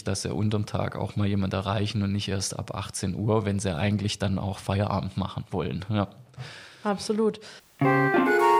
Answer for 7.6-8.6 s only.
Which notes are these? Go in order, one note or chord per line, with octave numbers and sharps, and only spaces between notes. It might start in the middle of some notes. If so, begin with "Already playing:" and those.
C#3 G4 C5
C4 D4 F4
F4 G#4 A4 F#6
A#5 C#6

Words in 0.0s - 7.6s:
dass sie unterm Tag auch mal jemand erreichen und nicht erst ab 18 Uhr, wenn sie eigentlich dann auch Feierabend machen wollen. Ja. Absolut.